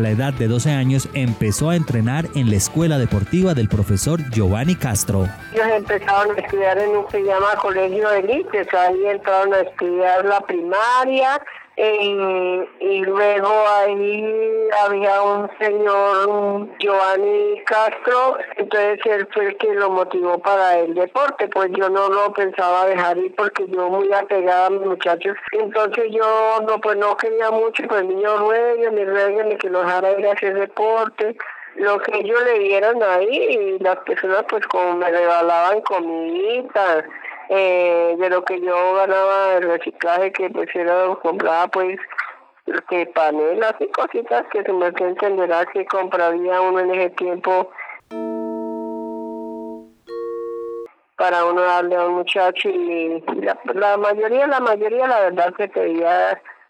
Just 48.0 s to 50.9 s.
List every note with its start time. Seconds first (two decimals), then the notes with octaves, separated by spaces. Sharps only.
48.11 A#3 E4 A4 E5 A#5
50.07 F4 A#4 C#6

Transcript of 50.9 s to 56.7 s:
para uno darle a un muchacho y la, la mayoría la mayoría la verdad se pedía